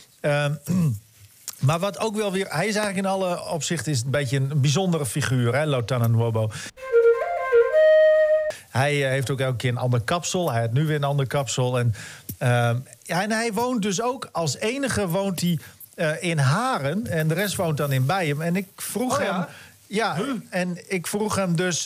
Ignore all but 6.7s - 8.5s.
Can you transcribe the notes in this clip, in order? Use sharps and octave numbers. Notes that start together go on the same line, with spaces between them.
C5
A#4
A#4
C5
F5
C5
A#4
C5
D#5